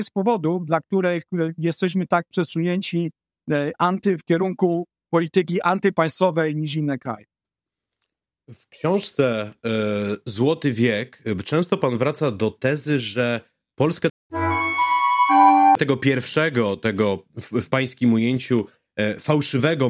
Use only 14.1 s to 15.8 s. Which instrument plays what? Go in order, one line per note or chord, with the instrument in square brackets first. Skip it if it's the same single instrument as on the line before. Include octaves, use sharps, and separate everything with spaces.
[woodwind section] F#2 E4
C#6
[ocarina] B5
[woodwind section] D4 G5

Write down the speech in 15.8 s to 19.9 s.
tego pierwszego, tego w, w pańskim ujęciu fałszywego,